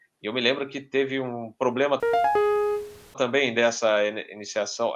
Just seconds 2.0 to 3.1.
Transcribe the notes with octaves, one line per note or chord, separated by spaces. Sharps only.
A#4
F5
G#5
G#4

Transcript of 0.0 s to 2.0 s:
Eu me lembro que teve um problema